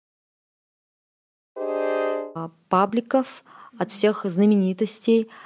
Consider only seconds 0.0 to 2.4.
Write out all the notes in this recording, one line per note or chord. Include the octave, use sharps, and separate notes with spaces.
D4 G4 G#4 C5 D#5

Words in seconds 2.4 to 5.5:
пабликов, от всех знаменитостей,